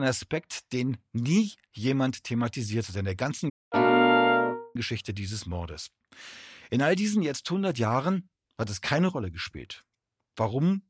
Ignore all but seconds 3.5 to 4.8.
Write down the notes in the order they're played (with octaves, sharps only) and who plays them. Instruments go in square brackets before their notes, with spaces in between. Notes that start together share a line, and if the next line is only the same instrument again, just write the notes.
[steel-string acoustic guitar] B2 A3 D4 [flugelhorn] A#4 [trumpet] F5